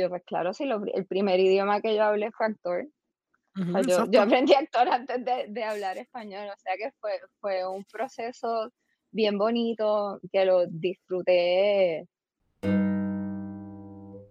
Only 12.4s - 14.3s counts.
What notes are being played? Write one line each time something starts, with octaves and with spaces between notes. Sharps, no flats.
G2 D#4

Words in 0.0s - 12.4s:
Y yo, pues claro, sí, el primer idioma que yo hablé fue actor. Yo, yo, aprendí actor antes de, de, hablar español, o sea que fue, fue un proceso bien bonito, que lo disfruté